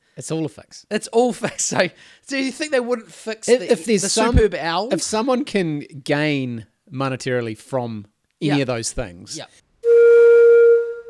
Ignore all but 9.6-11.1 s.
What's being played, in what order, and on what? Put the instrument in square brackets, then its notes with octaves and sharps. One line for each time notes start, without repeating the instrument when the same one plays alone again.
[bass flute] A#4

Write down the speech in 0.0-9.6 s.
It's all a fix. It's all fixed. So, do you think they wouldn't fix If, the, if there's the some, superb owl? if someone can gain monetarily from any Yeah. of those things, Yeah.